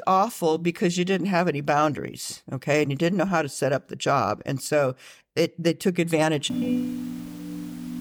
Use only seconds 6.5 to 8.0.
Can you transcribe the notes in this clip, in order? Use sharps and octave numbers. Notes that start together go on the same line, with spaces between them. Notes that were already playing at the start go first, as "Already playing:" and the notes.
Already playing: A#2 F3 B3 D4
B3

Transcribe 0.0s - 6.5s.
awful because you didn't have any boundaries. Okay. And you didn't know how to set up the job. And so it, they took advantage